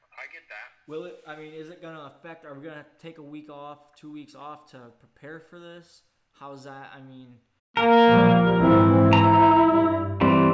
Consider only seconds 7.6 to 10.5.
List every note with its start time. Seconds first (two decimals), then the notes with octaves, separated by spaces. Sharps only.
7.77 A#3 A#4
8.08 A#2 F3 G3
8.59 G#2 E3 C4 E4
9.13 A#5
9.69 G2
10.21 E3 G3 C4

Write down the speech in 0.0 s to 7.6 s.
I get that. will it? I mean, is it going to affect? Are we going to take a week off, two weeks off to prepare for this? How's that? I mean,